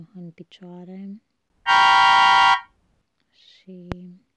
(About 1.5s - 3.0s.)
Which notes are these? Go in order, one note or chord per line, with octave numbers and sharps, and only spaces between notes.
G5 A#5 B5 C#6 F6 G6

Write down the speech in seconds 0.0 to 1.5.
în picioare